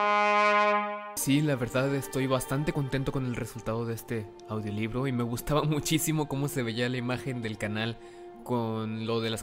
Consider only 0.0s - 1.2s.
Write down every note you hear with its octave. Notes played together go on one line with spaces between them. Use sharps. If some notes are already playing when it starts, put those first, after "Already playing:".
Already playing: G#3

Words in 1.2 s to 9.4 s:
sí, la verdad estoy bastante contento con el resultado de este audiolibro y me gustaba muchísimo cómo se veía la imagen del canal con lo de las